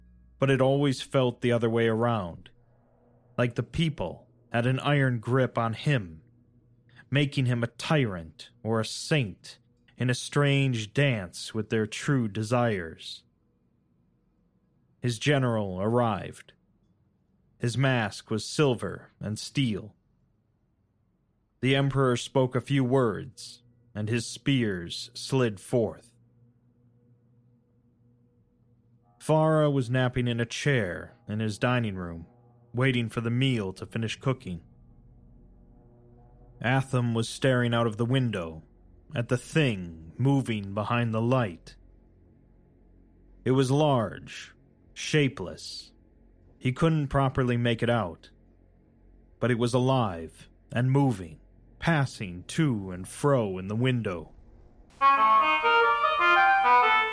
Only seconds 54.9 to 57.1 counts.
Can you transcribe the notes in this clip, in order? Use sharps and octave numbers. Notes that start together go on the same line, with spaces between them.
C#4
A3
D#4
A#4
D5
D#5
F4
G5
B3
A4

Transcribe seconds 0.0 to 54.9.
but it always felt the other way around like the people, had an iron grip on him, making him a tyrant or a saint in a strange dance with their true desires. His general arrived. His mask was silver and steel. The Emperor spoke a few words, and his spears slid forth. Farah was napping in a chair in his dining room waiting for the meal to finish cooking. Atham was staring out of the window at the thing moving behind the light. It was large, shapeless. He couldn't properly make it out. But it was alive and moving, passing to and fro in the window.